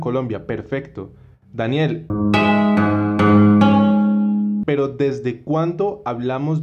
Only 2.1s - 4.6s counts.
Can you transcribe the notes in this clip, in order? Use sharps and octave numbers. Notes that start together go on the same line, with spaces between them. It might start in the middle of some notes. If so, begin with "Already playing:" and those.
Already playing: G#2
G#3 E5
G#2
G#2
C#4